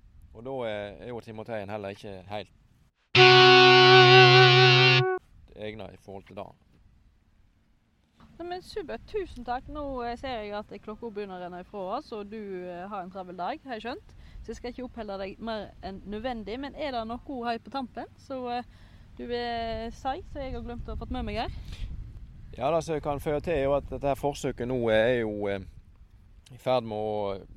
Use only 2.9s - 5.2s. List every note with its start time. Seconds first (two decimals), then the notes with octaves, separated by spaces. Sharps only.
3.16 C3 F#4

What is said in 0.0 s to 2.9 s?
Og da er jo timoteien heller ikke helt